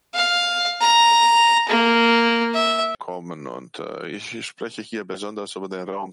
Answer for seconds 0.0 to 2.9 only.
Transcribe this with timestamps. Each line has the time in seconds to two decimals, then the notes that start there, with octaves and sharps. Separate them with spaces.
0.14 F5
0.81 A#5
1.69 A#3
2.55 E5